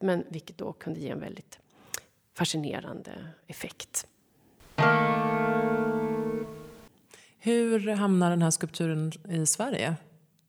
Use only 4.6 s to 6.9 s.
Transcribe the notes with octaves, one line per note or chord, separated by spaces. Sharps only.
D#3 A3 A#3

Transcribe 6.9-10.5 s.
Hur hamnar den här skulpturen i Sverige?